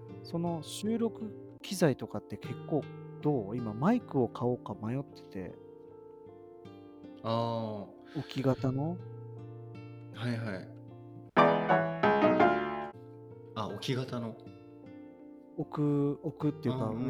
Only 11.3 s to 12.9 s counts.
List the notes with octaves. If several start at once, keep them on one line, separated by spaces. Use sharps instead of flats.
C#2 E3 B3 D5 A#5 D6
E3 C#5 F#5
C#2
B1 D#4
D2 F4 F5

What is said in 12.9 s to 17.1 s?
あ置き型の。置く置くっていうかうんうん。